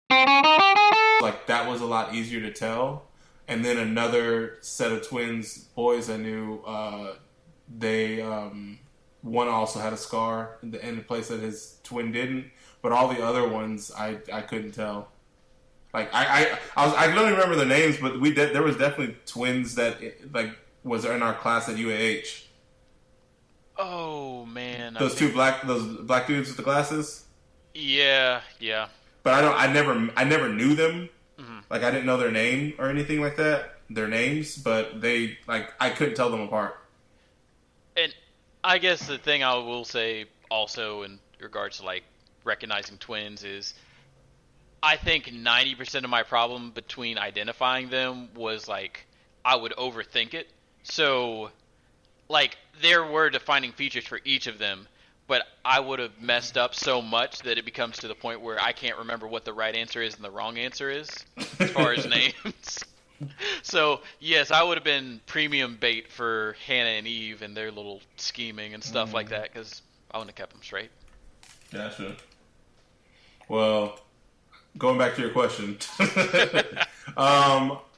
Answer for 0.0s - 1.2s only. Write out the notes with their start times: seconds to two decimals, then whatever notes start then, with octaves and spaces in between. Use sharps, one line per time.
0.11 C4
0.27 C#4
0.44 D#4
0.59 G4
0.76 G#4
0.93 A4